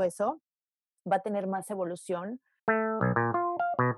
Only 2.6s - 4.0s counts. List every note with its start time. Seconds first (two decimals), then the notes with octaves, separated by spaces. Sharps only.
2.68 A3
3.01 B1
3.16 A#2
3.34 F4
3.59 F5
3.79 B2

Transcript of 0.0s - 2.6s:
eso, va a tener más evolución.